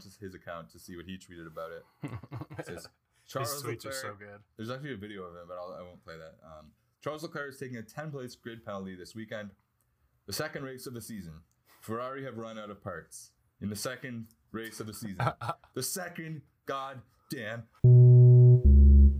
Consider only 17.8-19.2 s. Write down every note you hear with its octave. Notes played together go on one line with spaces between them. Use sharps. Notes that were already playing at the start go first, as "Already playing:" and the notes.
B2
C#2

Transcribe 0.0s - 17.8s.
to his account to see what he tweeted about it. It says, His tweets are so good. there's actually a video of him, but I'll, I won't play that. Um, Charles Leclerc is taking a 10 place grid penalty this weekend. The second race of the season. Ferrari have run out of parts. In the second race of the season. the second goddamn